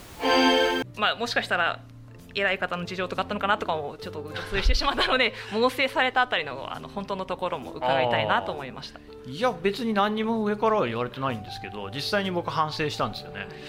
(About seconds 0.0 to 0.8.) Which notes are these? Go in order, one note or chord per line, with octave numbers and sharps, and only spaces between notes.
C4 F4 A4 G6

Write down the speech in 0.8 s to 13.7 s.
まあ、もしかしたら偉い方の事情とかあったのかなとかもちょっと除粋してしまったので 猛省されたあたりのあの本当のところも伺いたいなと思いました。いや別に何にも上からは言われてないんですけど実際に僕反省したんですよね。